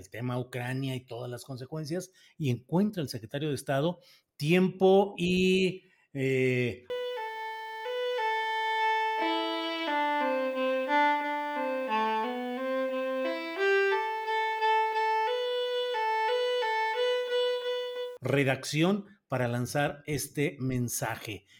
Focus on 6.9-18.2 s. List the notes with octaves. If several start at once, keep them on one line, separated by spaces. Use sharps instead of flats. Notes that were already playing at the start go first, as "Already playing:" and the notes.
Already playing: B4
A4
B4
A4
E4
D4
C4
C4
D4
D4
C4
A3
B3
C4
C4
E4
G4
A4
A4
A4
A4
B4
A4
B4
A4
B4
B4
B4